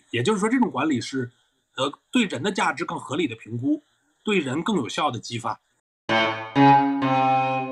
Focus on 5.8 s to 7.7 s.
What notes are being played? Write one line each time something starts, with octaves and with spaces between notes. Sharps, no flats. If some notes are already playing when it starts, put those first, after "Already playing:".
A2
C#3
C3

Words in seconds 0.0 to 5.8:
也就是说，这种管理是，呃，对人的价值更合理的评估，对人更有效的激发。